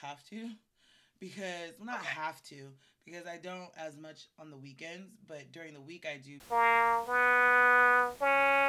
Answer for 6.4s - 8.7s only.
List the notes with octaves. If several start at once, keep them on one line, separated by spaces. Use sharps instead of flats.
A#3
B3
C#4